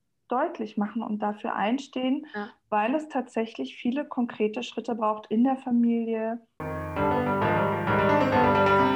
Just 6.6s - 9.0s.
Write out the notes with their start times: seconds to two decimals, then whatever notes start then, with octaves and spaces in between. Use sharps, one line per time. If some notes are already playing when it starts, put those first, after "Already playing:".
Already playing: F2 D#3
6.96 G2 D3 G3
7.11 B3
7.26 G3
7.41 G#2 D#3 F3
7.56 G3
7.72 F3
7.87 G#2 D#3 G3
7.99 G3
8.09 D4
8.21 C4
8.32 G2 D3 B3
8.44 G3
8.55 G3
8.66 G3
8.79 C3